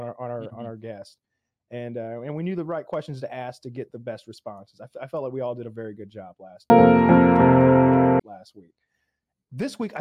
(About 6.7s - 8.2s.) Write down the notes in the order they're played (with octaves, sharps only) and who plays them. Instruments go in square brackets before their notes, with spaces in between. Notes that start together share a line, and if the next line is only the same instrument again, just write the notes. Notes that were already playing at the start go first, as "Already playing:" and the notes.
Already playing: [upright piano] C3 F3 A#3 A4 A#4
F2
F2
C3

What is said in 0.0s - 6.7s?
our on our Mhm. on our guest, and uh, and we knew the right questions to ask to get the best responses. I, f- I felt like we all did a very good job last